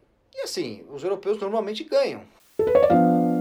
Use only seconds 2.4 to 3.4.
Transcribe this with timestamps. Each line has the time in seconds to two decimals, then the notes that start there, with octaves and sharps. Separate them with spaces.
2.59 A4
2.67 B4
2.75 C#5
2.82 D5
2.90 F3 B3 D4 F5